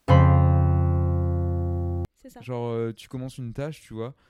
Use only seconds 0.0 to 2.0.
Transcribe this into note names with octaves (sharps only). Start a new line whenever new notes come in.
F2 C#3 C5 B5